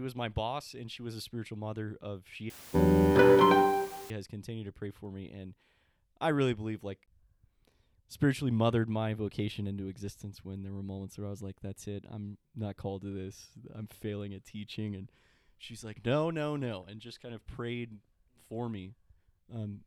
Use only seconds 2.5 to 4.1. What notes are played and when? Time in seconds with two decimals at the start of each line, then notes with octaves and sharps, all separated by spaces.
2.74 E2 G2 F#3
3.16 B1 G4 B4
3.39 F#3 C6
3.51 G5